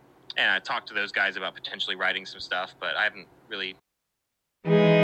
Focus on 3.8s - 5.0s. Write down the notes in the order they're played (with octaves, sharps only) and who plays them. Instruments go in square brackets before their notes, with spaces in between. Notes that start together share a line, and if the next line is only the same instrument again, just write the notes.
[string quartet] E3 G#3 D#4 G#4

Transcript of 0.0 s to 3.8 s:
and I talked to those guys about potentially writing some stuff, but I haven't really